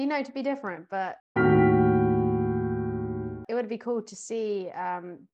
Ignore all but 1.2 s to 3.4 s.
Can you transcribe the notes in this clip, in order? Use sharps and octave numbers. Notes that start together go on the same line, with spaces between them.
D#2 A2 F#4 G5 F6 B6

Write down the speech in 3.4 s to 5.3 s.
it would be cool to see um,